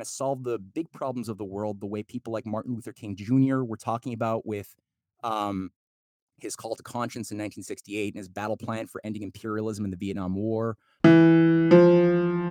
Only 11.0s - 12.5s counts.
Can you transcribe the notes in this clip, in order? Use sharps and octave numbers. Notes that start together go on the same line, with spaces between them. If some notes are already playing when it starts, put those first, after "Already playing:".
E3
F3